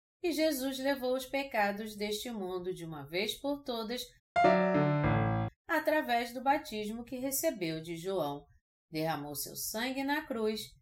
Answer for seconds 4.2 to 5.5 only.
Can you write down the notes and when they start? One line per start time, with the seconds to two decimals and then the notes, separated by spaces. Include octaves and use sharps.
4.36 F5
4.44 F#3 D5 E5
4.74 D3
5.04 A1